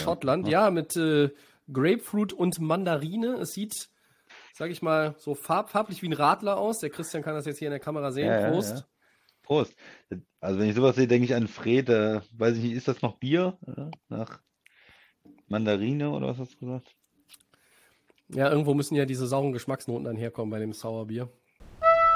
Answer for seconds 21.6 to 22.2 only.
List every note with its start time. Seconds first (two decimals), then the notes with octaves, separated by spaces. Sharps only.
21.83 E5